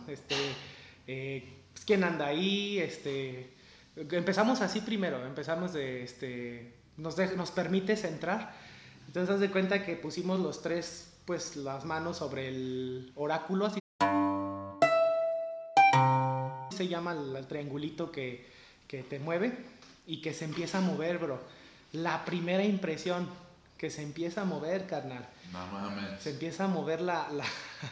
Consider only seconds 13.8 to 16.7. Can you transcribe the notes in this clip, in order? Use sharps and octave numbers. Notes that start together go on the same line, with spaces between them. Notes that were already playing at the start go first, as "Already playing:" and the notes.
G2
E5
G5
C3